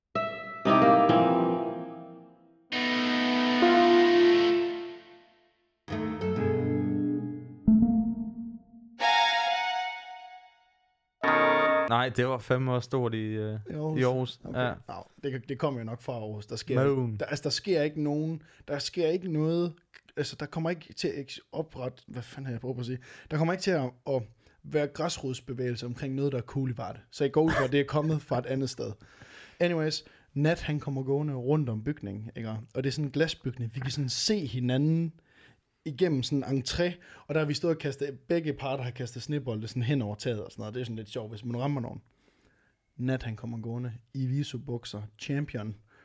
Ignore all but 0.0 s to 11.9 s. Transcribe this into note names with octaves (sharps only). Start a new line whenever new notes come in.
E5
C3 D#4 E4 G4
A#3
E3 F3 C4
A3 B3 D#4
F4
D#2 D#3 A3
F#2 A4
G2 B2 G#3 G#4
A3
A#3
F5 F#5 G#5 A#5
F#5
B2 D#3 C#4 A4 A#4 D#5